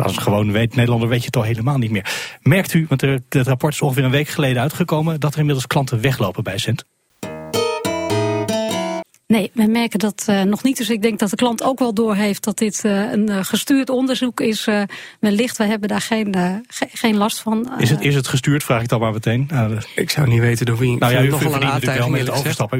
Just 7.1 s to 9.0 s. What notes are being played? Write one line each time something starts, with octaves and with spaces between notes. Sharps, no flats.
D#2
A4 A#4 D#5
F2 E4
A2 D#4 G#4
A3 A4
F#3 E4 F4